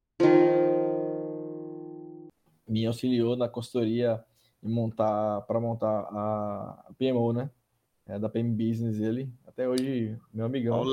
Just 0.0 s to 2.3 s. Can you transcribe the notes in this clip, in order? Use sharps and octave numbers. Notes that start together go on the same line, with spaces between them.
D#3 F3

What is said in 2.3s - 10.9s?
me auxiliou na consultoria em montar para montar a PMO, né? É da PM Business ele. Até hoje, meu amigão.